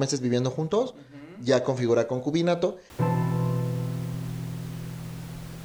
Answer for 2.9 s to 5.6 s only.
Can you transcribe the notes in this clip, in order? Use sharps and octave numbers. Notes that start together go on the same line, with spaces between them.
B2 E3 C4 E4 A5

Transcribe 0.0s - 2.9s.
meses viviendo juntos, ya configura concubinato.